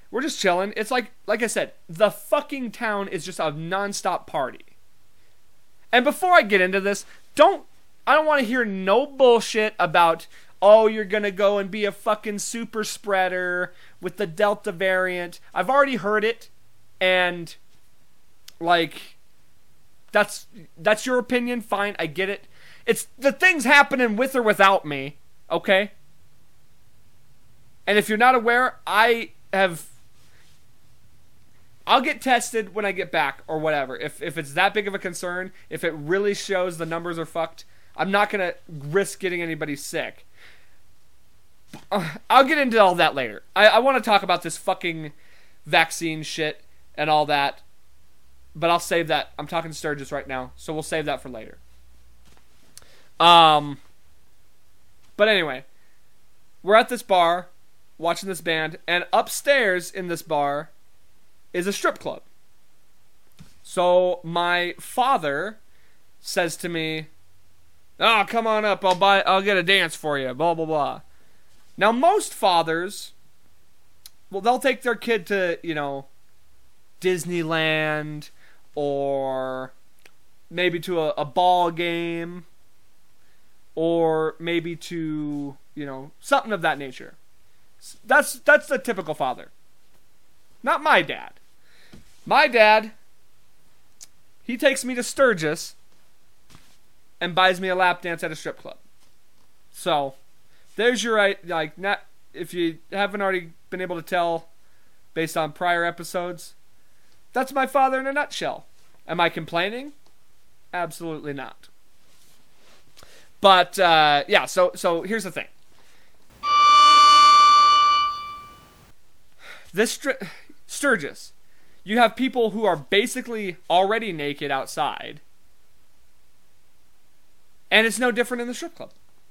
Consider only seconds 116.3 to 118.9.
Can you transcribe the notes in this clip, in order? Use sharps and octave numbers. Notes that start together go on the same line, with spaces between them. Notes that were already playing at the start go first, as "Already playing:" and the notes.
D6 F#6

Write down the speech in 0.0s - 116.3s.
We're just chilling. It's like, like I said, the fucking town is just a nonstop party. And before I get into this, don't, I don't want to hear no bullshit about, oh, you're gonna go and be a fucking super spreader with the Delta variant. I've already heard it, and like, that's that's your opinion. Fine, I get it. It's the things happening with or without me. Okay. And if you're not aware, I have I'll get tested when I get back or whatever. If if it's that big of a concern, if it really shows the numbers are fucked, I'm not going to risk getting anybody sick. I'll get into all that later. I, I want to talk about this fucking vaccine shit and all that. But I'll save that. I'm talking to Sturgis right now, so we'll save that for later. Um but anyway, we're at this bar watching this band, and upstairs in this bar is a strip club. So my father says to me, "Oh, come on up. I'll buy. I'll get a dance for you." Blah blah blah. Now most fathers, well, they'll take their kid to you know Disneyland or maybe to a, a ball game or maybe to, you know, something of that nature. That's that's the typical father. Not my dad. My dad he takes me to Sturgis and buys me a lap dance at a strip club. So, there's your right like not if you haven't already been able to tell based on prior episodes, that's my father in a nutshell. Am I complaining? Absolutely not. But uh, yeah, so so here's the thing.